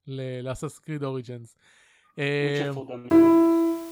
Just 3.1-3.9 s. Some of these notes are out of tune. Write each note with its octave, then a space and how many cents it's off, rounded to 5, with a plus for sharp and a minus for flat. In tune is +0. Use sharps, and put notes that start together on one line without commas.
E4 +10